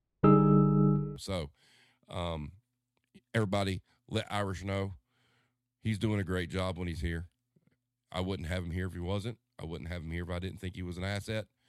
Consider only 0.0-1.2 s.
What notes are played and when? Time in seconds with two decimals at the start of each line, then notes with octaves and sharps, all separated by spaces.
0.23 G1 D3 G3 D#4 G#4 E6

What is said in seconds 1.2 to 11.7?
So, um, everybody let Irish know he's doing a great job when he's here. I wouldn't have him here if he wasn't. I wouldn't have him here if I didn't think he was an asset.